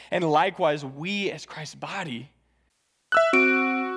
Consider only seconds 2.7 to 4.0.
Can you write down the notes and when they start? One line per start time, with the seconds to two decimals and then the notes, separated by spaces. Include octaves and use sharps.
3.12 E5 E6 F#6
3.33 C4 F#4 D7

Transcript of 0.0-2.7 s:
And likewise, we as Christ's body